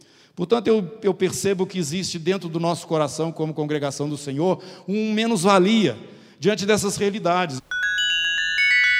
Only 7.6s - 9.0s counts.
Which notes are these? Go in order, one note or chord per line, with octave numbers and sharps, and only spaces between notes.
F#6
G#6
F#7
F7
G#6
A6
C#7
B6
F#6